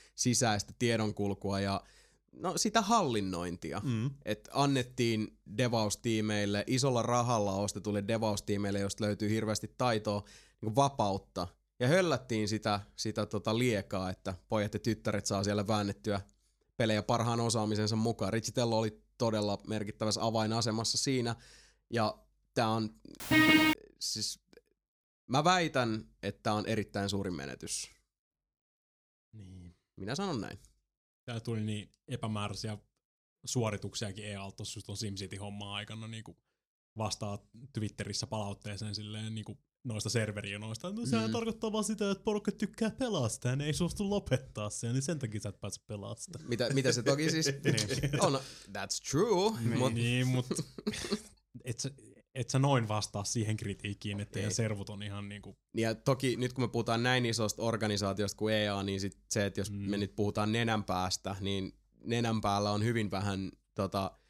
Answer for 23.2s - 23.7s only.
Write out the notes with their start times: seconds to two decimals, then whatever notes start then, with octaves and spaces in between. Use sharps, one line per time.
23.32 D#4
23.48 D#4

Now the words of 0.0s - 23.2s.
sisäistä tiedonkulkua ja no, sitä hallinnointia. Mm. että annettiin devaustiimeille, isolla rahalla ostetuille devaustiimeille, josta löytyy hirveästi taitoa, niin kuin vapautta. Ja höllättiin sitä, sitä tota liekaa, että pojat ja tyttäret saa siellä väännettyä pelejä parhaan osaamisensa mukaan. Richitello oli todella merkittävässä avainasemassa siinä. Ja tämä on